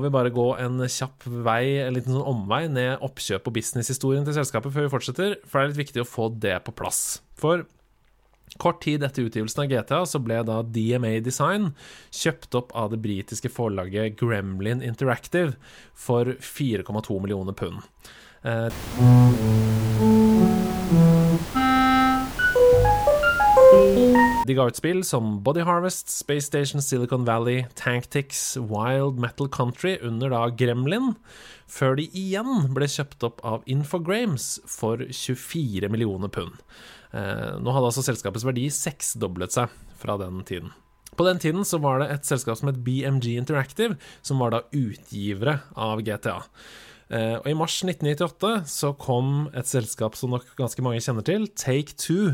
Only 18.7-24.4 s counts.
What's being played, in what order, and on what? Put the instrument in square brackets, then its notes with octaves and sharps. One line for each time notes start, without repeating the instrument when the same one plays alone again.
[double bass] B2
A2
A3
F#3
E3
[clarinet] C4
[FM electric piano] F#6
B4
G#1
G#5
D5
F6
G#5
C5
G3
B3
A#5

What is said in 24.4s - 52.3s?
de ga ut spill som Body Harvest, Space Station Silicon Valley, Tanktix, Wild Metal Country under da Gremlin, før de igjen ble kjøpt opp av Infogrames for 24 millioner pund. Eh, nå hadde altså selskapets verdi seksdoblet seg fra den tiden. På den tiden så var det et selskap som het BMG Interactive, som var da utgivere av GTA. Uh, og I mars 1998 så kom et selskap som nok ganske mange kjenner til, Take Two